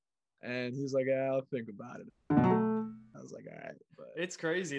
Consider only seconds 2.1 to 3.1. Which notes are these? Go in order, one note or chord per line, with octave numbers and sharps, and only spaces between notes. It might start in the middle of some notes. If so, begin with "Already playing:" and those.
D3
B2
F#3
A3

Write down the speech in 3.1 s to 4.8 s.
I was like, all right. But it's crazy.